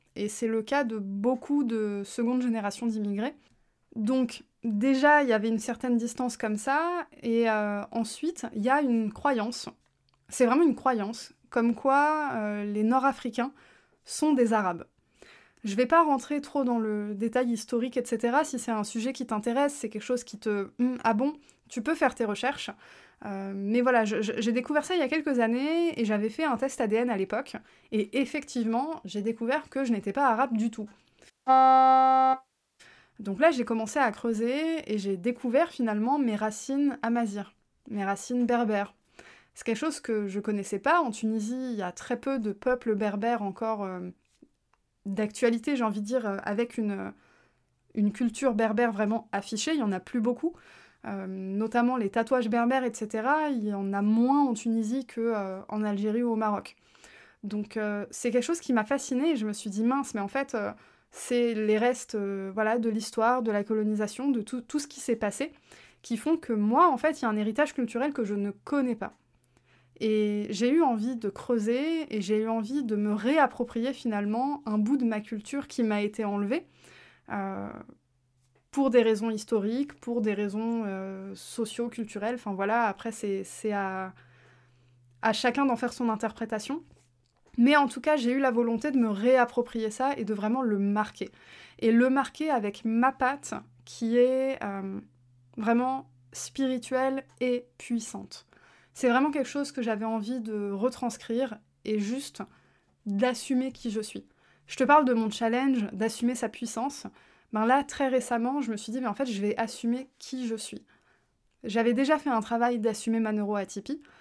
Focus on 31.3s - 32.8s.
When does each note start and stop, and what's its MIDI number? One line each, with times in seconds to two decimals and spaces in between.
31.48 32.33 60